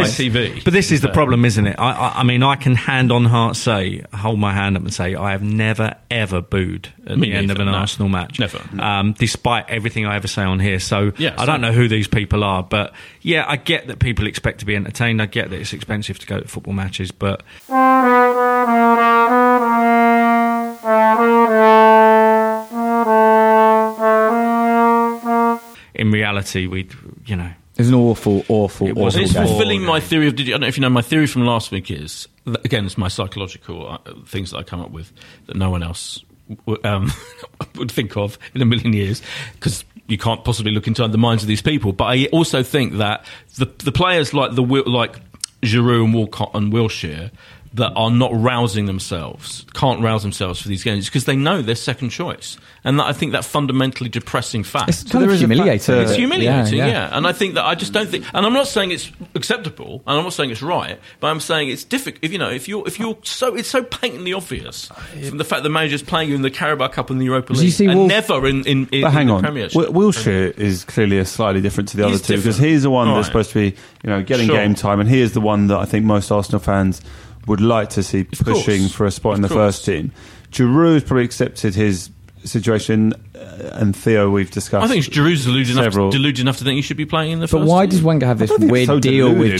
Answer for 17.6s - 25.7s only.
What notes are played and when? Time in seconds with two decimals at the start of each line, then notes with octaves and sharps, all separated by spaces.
17.71 C4
18.02 B3
18.34 B3
18.65 A#3
18.97 A#3
19.28 B3
19.59 A#3
20.85 A3
21.16 A#3
21.47 A3
22.73 A#3
23.05 A3
23.99 A3
24.30 A#3
25.25 A#3